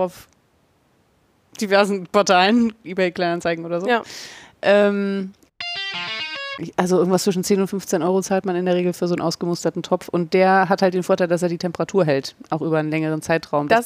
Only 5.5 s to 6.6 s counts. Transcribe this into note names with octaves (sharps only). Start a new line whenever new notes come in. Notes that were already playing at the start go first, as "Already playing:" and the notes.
F5
G4
F3
A3
D#4
C#5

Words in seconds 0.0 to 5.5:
auf diversen Portalen, eBay Kleinanzeigen oder so. Ja. Ähm,